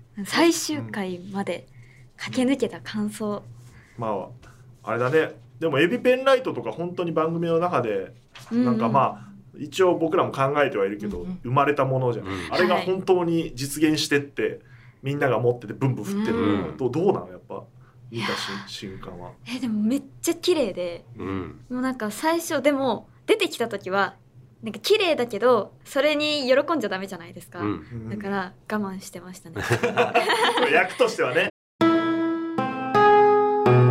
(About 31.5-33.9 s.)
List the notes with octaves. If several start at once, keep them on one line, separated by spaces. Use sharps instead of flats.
E4
C4
G#4
B2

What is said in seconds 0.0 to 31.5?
最終回まで駆け抜けた感想、まああれだね。でもエビペンライトとか本当に番組の中でうん。なんかまあ一応僕らも考えてはいるけど、うんうん。生まれたものじゃん、うん。あれが本当に実現してってみんなが持っててブンブン振ってるの、うんどうなのやっぱ見たし瞬間は。えでもめっちゃ綺麗でうん。もうなんか最初でも出てきた時はなんか綺麗だけどそれに喜んじゃダメじゃないですか、うん。だから我慢してましたね。役としてはね。